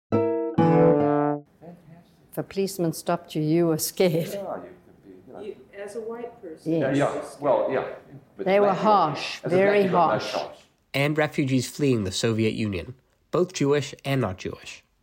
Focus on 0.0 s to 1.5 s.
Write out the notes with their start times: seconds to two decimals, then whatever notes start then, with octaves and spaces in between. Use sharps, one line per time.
0.12 E4 A#4 E5
0.58 D3 E3 B3
1.00 F5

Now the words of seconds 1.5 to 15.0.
Fantastic. If a policeman stopped you, you were scared. Yeah, you could be. You know. You, as a white person. Yes. Yeah, yeah. Well, yeah. But They were harsh, as very black, you got no harsh. and refugees fleeing the Soviet Union, both Jewish and not Jewish.